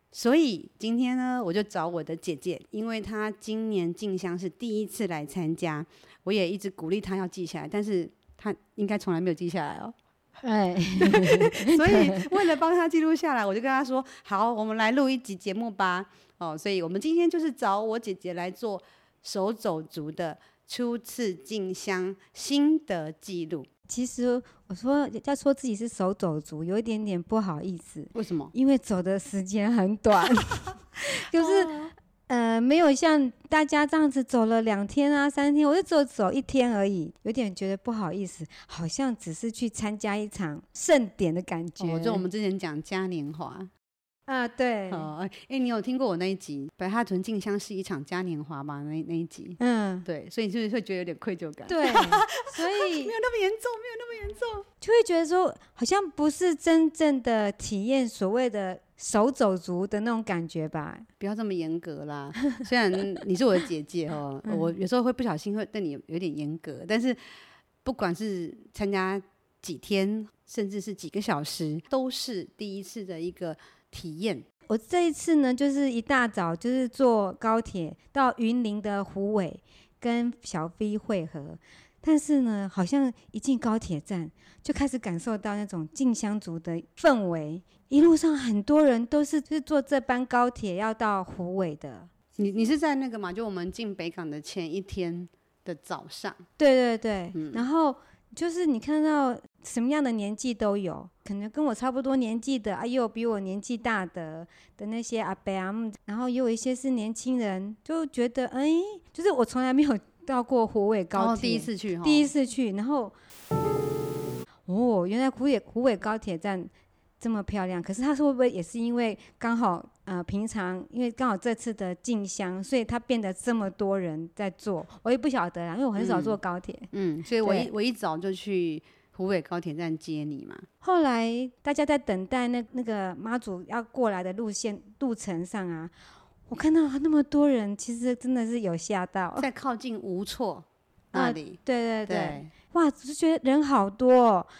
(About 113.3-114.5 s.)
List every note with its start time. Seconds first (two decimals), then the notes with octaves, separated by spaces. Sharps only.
113.51 F1 F2 D3 F#3 A4
113.64 G#4
113.76 A4
114.26 B2 F#3